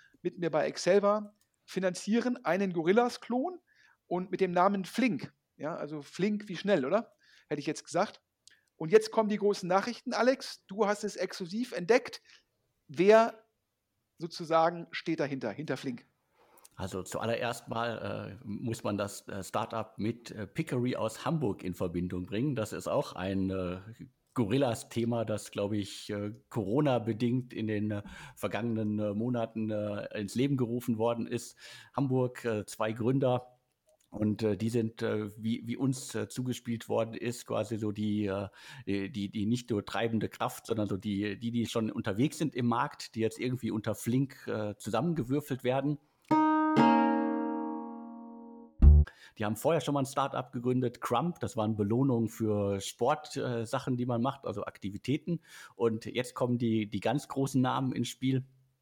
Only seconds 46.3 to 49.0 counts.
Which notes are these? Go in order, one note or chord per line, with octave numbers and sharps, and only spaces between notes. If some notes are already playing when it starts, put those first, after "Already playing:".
D#4
A#3 C#4 A#4
D2